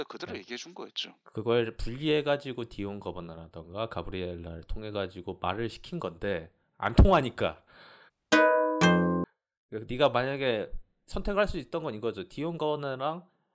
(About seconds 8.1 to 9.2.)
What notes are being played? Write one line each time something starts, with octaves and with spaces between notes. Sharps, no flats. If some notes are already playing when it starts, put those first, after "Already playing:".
D#4 B4 C#5
F2 C5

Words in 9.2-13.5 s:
네가 만약에 선택을 할수 있던 건 이거죠 디온 거버너랑